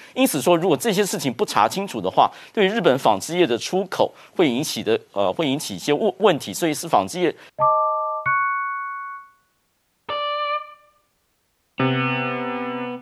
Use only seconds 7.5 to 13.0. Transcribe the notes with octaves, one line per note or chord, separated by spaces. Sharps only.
D#5 A5 D6
C#6 F#6 C#7
D5
C3 B3